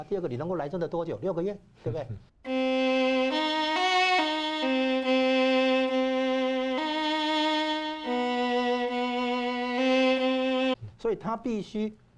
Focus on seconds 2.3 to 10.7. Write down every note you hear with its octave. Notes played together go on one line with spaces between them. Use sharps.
C4
D#4
F#4
D#4
C4
C4
C4
D#4
B3
B3
C4
C4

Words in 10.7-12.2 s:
所以他必须